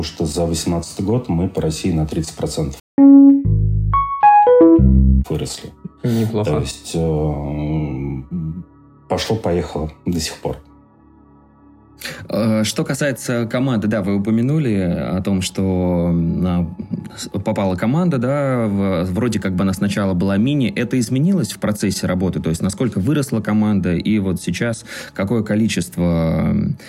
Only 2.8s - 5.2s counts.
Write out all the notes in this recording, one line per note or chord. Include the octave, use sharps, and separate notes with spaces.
C#4
G#1
C#6
G#5
B4
E4
C2